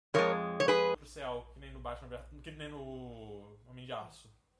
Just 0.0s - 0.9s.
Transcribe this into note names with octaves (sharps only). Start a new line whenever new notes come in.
F2 F3 G#3 A#4 C#5
C#5
G#4 B4